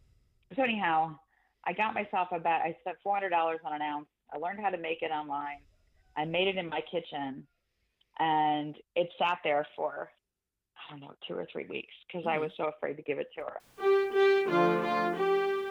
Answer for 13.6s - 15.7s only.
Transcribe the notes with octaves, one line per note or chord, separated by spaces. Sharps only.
G4
G4
D3 F3 A3 D4 F4
F4
G4